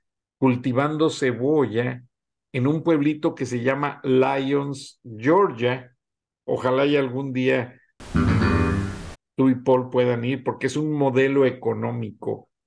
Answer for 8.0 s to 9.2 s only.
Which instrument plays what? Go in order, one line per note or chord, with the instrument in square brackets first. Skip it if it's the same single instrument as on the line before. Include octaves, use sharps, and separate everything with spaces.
[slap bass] E2 G2
F#2 A2
E2 G2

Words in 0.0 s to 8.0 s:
cultivando cebolla en un pueblito que se llama Lyons, Georgia. Ojalá y algún día